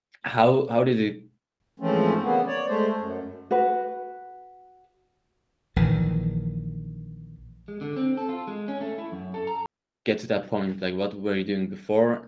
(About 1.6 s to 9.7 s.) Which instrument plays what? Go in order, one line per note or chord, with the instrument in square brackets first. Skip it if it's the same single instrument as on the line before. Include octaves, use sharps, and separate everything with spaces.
[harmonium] G#2 E3 F3 A3 C4 C#4
C#3 A#3 B3
C#5 D5
G#3 A3 C5
F#2
[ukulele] F#4 B4
[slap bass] A#1 D#3 E3
[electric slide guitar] G#3
D3
C4
A4
F4
G#3
C#4
A3
E4
F#2
A4
A#5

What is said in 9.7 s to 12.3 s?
get to that point? Like, what were you doing before?